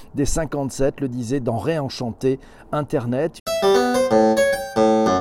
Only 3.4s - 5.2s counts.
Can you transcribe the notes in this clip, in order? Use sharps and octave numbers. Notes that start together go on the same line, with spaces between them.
E5
G3
B3
C5
A2
C#5
G5
A2
F#2